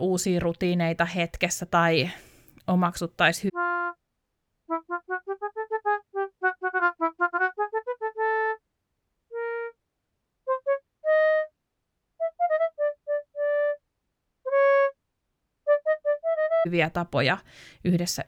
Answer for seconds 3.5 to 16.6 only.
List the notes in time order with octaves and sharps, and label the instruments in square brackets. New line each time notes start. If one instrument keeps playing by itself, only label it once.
[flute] F4
E4
F4
F#4
G4
G#4
A4
A4
G#4
G4
F#4
F#4
F#4
F4
E4
F4
F4
F#4
G#4
A4
B4
A4
A4
A#4
C5
C#5
D#5
E5
F5
D#5
E5
D5
D5
D5
C5
C#5
D5
D#5
D5
E5
D#5
E5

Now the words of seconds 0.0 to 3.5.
uusia rutiineita hetkessä tai omaksuttaisiin